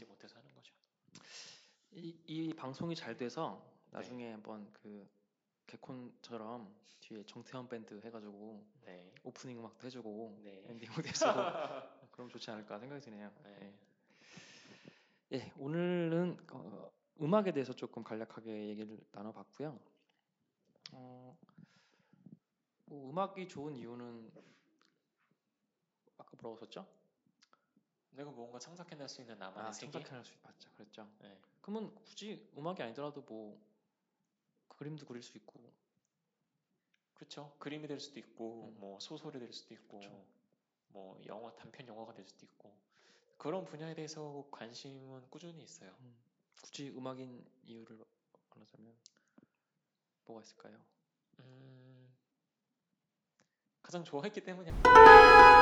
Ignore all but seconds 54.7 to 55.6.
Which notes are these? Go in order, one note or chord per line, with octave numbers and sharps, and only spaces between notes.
B4
A4
G#4 G#5
B4